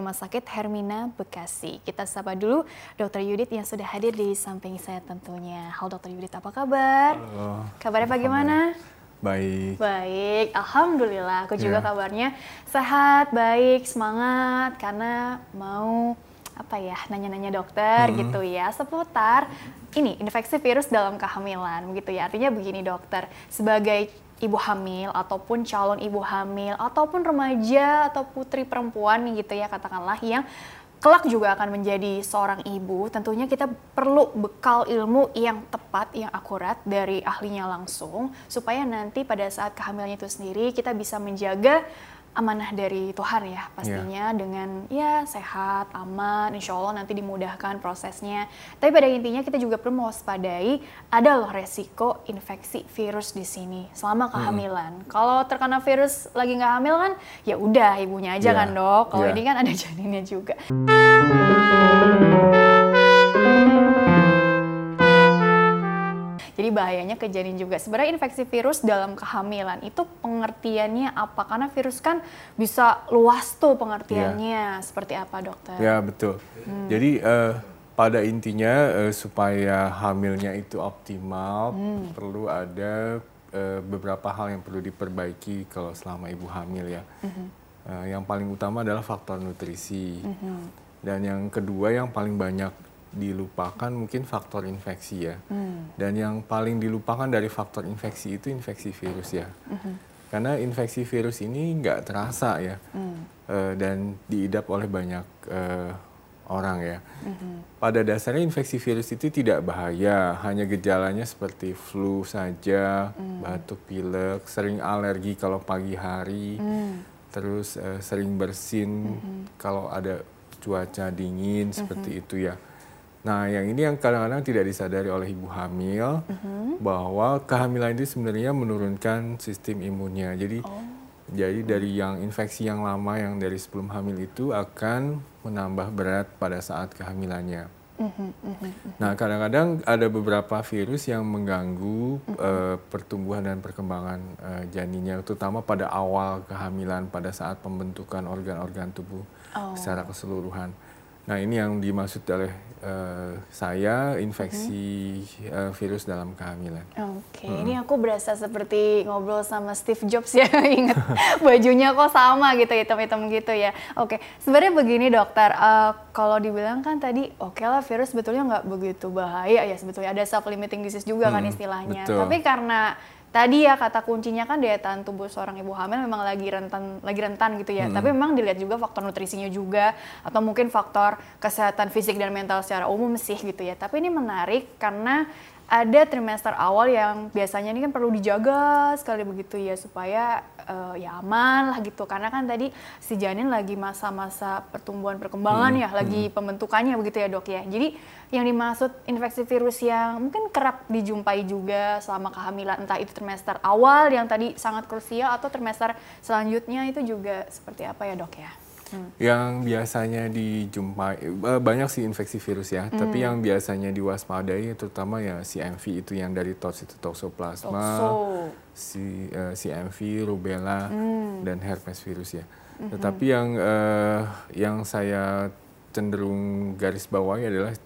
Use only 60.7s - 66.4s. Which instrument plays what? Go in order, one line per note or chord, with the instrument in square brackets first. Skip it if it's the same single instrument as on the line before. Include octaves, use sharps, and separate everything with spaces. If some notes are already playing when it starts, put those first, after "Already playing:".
Already playing: [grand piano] C3
[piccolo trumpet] A4
[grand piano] D3
[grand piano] C#3 [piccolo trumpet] G#4
[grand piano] G3
G#3
G3
F#3
G3
G#3
G3
E3
F#3
F#3
[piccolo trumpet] A4
B4
[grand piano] G#3 [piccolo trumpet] C5
[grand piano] B3
B3
C4
[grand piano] B3 [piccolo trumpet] C5
[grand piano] C4
B3
F3
E3
[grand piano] F3 [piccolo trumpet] B4
[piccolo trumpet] A4
G4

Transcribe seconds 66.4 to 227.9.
Jadi bahayanya ke janin juga. Sebenarnya infeksi virus dalam kehamilan itu pengertiannya apa? Karena virus kan bisa luas tuh pengertiannya. Seperti apa dokter? Ya betul. Hmm. Jadi eh, pada intinya eh, supaya hamilnya itu optimal Hmm. perlu ada eh, beberapa hal yang perlu diperbaiki kalau selama ibu hamil ya. Hmm. Eh, yang paling utama adalah faktor nutrisi. Hmm. Dan yang kedua yang paling banyak dilupakan mungkin faktor infeksi ya. Hmm. Dan yang paling dilupakan dari faktor infeksi itu infeksi virus ya. Karena infeksi virus ini nggak terasa ya, Eh, dan diidap oleh banyak eh, orang ya. Pada dasarnya infeksi virus itu tidak bahaya, hanya gejalanya seperti flu saja, batuk pilek, sering alergi kalau pagi hari, terus eh, sering bersin kalau ada cuaca dingin seperti itu ya. Nah, yang ini yang kadang-kadang tidak disadari oleh ibu hamil bahwa kehamilan itu sebenarnya menurunkan sistem imunnya. Jadi jadi dari yang infeksi yang lama yang dari sebelum hamil itu akan menambah berat pada saat kehamilannya. Nah, kadang-kadang ada beberapa virus yang mengganggu eh, pertumbuhan dan perkembangan eh, janinnya, terutama pada awal kehamilan, pada saat pembentukan organ-organ tubuh Oh. secara keseluruhan. Nah, ini yang dimaksud oleh eh, saya infeksi eh, virus dalam kehamilan. Oke, ini aku berasa seperti ngobrol sama Steve Jobs ya, inget bajunya kok sama gitu, hitam-hitam gitu ya. Oke, sebenarnya begini dokter, eh, kalau dibilang kan tadi, oke lah virus sebetulnya nggak begitu bahaya ya sebetulnya, ada self-limiting disease juga kan Hmm, istilahnya. betul. Tapi karena tadi ya kata kuncinya kan daya tahan tubuh seorang ibu hamil memang lagi rentan lagi rentan gitu ya. Tapi memang dilihat juga faktor nutrisinya juga atau mungkin faktor kesehatan fisik dan mental secara umum sih gitu ya. Tapi ini menarik karena ada trimester awal yang biasanya ini kan perlu dijaga sekali begitu ya supaya eh, ya aman lah gitu. Karena kan tadi si janin lagi masa-masa pertumbuhan perkembangan ya lagi pembentukannya begitu ya dok ya. Jadi yang dimaksud infeksi virus yang mungkin kerap dijumpai juga selama kehamilan entah itu trimester awal yang tadi sangat krusial atau trimester selanjutnya itu juga seperti apa ya dok ya Hmm. Yang biasanya dijumpai eh, banyak sih infeksi virus ya, tapi yang biasanya diwaspadai terutama ya CMV itu yang dari TOS itu toxoplasma, Toxo. si eh, CMV, rubella dan herpes virus ya. Tetapi yang eh, yang saya cenderung garis bawahi adalah